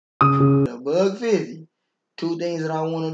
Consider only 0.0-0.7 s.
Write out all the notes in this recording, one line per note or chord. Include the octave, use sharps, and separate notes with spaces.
C#3 D#6
C#3